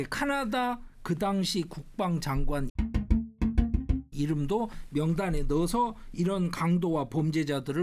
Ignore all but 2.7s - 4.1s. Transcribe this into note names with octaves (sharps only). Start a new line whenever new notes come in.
A3
G#3
A3
A3
A#3
C4
C4